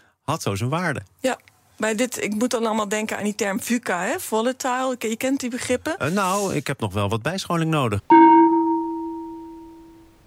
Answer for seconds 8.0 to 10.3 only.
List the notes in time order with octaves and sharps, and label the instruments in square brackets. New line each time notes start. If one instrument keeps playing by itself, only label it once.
[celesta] E4 A#5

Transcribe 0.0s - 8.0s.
had zo zijn waarde. Ja, bij dit, ik moet dan allemaal denken aan die term VUCA, hè? volatile. Je kent die begrippen? Uh, nou, ik heb nog wel wat bijscholing nodig.